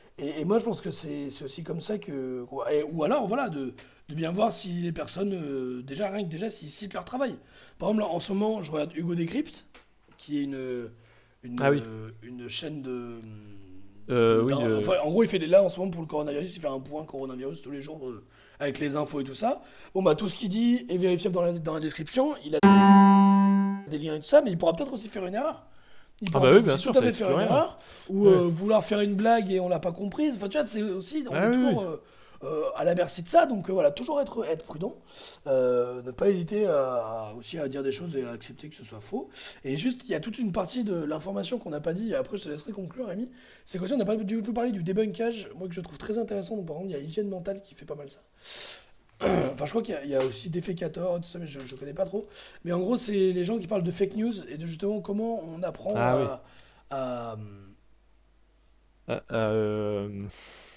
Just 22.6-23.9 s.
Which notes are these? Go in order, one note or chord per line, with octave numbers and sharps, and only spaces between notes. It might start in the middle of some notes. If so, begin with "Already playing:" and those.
G3